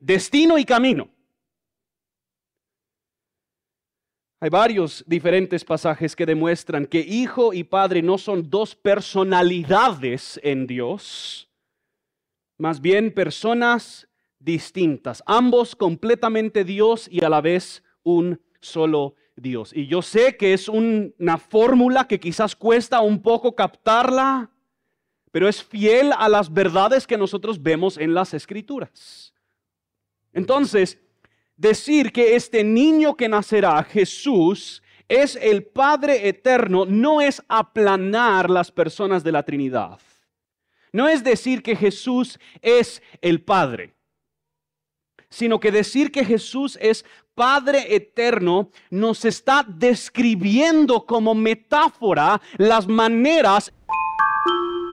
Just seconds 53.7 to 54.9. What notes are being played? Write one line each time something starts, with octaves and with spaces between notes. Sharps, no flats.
A5 C6 D#7
A5 C#6 D6 G6 G#6
F4 E6 G7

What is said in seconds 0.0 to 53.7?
Destino y camino. Hay varios diferentes pasajes que demuestran que hijo y padre no son dos personalidades en Dios, más bien personas distintas, ambos completamente Dios y a la vez un solo Dios. Y yo sé que es una fórmula que quizás cuesta un poco captarla, pero es fiel a las verdades que nosotros vemos en las escrituras. Entonces, decir que este niño que nacerá, Jesús, es el Padre eterno, no es aplanar las personas de la Trinidad. No es decir que Jesús es el Padre sino que decir que Jesús es Padre eterno nos está describiendo como metáfora las maneras